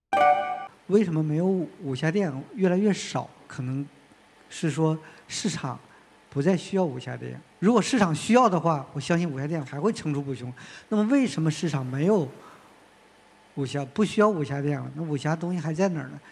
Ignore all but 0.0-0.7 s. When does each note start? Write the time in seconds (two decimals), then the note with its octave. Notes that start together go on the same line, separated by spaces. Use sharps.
0.13 G5
0.17 D5
0.21 F#5